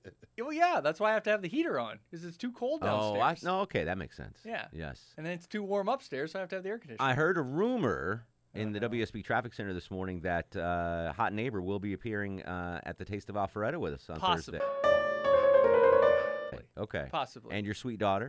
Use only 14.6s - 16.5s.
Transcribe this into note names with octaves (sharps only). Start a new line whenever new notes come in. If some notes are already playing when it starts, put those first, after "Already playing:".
Already playing: C#5
D5
C#5
C5
C#5
C5
A#4
B4
C5
C#5
D5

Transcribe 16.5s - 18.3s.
Thursday. Okay. Possibly. And your sweet daughter?